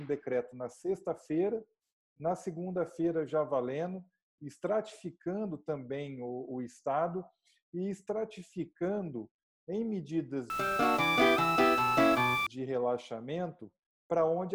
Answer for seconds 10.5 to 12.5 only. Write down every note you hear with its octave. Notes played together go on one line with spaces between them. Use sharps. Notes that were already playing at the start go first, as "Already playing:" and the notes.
Already playing: E6
G3
A#3 D4 F#4
E3 D6
B3 E4 G4
E3 E6
B3 E4 G4
B2
A#3 C#4 E4
B2 D6